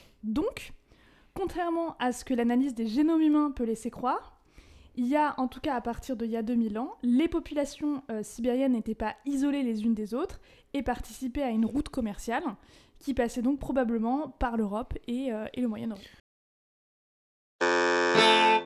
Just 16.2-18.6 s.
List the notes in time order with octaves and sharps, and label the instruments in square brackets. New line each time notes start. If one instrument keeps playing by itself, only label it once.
[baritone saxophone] F2
[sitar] A3 A4